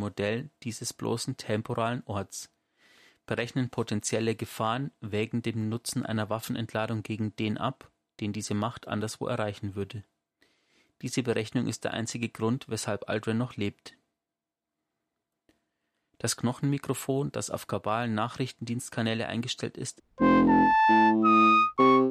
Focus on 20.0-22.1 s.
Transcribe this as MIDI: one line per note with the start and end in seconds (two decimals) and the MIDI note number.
20.20 20.65 29
20.20 20.42 72
20.49 21.11 81
20.89 21.59 45
21.25 21.68 87
21.79 22.07 48
21.79 22.00 85